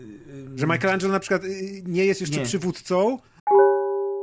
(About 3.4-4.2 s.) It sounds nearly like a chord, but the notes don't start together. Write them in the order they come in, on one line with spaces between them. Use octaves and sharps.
G#5 G4 B5 C#5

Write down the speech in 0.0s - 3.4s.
y, Że Michelangelo na przykład y, nie jest jeszcze Nie. przywódcą,